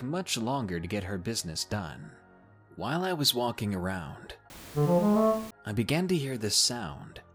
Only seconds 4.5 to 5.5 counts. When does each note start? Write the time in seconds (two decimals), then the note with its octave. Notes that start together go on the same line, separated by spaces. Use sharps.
4.76 D3
4.87 F3
5.00 G#3
5.15 A3